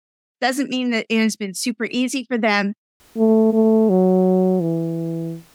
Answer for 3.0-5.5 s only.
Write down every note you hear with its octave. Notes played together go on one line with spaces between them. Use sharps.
A3
A3
F#3
E3